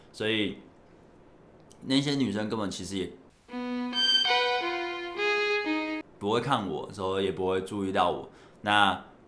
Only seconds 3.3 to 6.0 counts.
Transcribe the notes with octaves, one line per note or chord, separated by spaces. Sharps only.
B3
G6
B4 F#5
F4
G#4
D#4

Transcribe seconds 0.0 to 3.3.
所以那些女生根本其实也